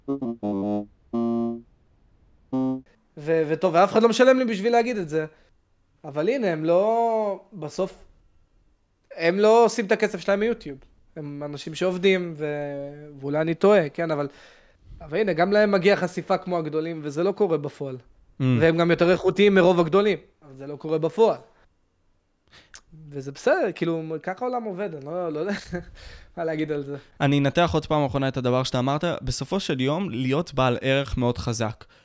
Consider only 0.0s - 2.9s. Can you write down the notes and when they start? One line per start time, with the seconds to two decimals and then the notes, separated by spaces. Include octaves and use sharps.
0.08 C#3
0.21 C3
0.25 A#2
0.43 G#2
0.52 G2
0.63 G#2
1.13 A#2
2.52 C3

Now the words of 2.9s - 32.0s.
ו- וטוב, ואף אחד לא משלם לי בשביל להגיד את זה. אבל הנה, הם לא... בסוף... הם לא עושים את הכסף שלהם מיוטיוב. הם אנשים שעובדים, ו... ואולי אני טועה, כן, אבל... אבל הנה, גם להם מגיע חשיפה כמו הגדולים, וזה לא קורה בפועל. Mm. והם גם יותר איכותיים מרוב הגדולים, אבל זה לא קורה בפועל. וזה בסדר, כאילו, ככה העולם עובד, אני לא, לא יודע מה להגיד על זה. אני אנתח עוד פעם אחרונה את הדבר שאתה אמרת, בסופו של יום, להיות בעל ערך מאוד חזק.